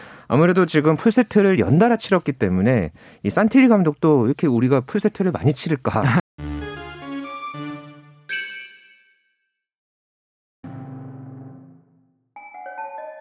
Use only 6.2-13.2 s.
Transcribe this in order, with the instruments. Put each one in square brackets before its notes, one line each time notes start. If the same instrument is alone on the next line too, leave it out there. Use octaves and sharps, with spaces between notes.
[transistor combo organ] D2
G#4
F4
C#4
D6
D3
[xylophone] G6 G#6 C#7 D7 E7 F#7
[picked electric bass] A#2 C#3 E3 C4
[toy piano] G#5
F#5
C#5
A5
D#5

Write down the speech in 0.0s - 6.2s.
아무래도 지금 풀세트를 연달아 치렀기 때문에 이 산티리 감독도 이렇게 우리가 풀세트를 많이 치를까